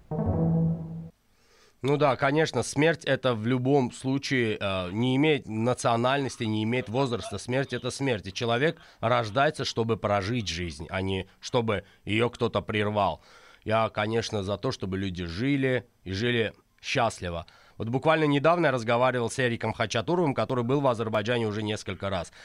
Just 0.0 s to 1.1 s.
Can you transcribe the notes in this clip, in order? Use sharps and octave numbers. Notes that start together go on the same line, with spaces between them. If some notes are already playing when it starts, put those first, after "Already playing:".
D#3
A3
F#2
E3